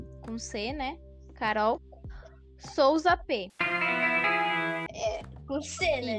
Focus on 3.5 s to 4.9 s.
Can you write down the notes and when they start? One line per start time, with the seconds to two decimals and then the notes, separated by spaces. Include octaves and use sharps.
3.61 F3 F4
3.81 E4
3.88 B3
4.02 E4
4.17 F3
4.24 E4 G#4
4.45 E3 E4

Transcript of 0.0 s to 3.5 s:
com C, né? Carol Souza P.